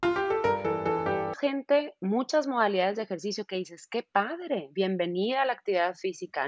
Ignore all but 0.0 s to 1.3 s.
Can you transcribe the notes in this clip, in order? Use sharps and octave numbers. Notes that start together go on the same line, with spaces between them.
F4
G4
A4
G2 A#4
E3 A4
E3 A4
G2 G4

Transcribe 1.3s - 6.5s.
gente, muchas modalidades de ejercicio que dices, qué padre, bienvenida a la actividad física,